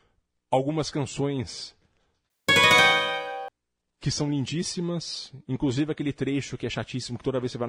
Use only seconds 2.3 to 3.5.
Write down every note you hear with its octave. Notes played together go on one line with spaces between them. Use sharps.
C#5
B4
D#5
F#5
G5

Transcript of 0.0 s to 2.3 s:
algumas canções